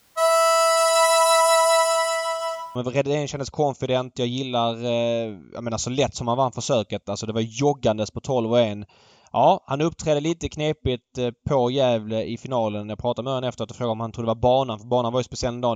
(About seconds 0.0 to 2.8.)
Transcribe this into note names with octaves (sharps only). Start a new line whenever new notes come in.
E5 B5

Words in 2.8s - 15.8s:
Men Redén kändes confident. Jag gillar, eh, jag menar så lätt som han vann försöket. Alltså det var joggandes på 12 och 1. Ja, han uppträdde lite knepigt eh, på Gävle i finalen. Jag pratade med honom efter och frågade om han trodde det var banan. För banan var ju speciell en dag.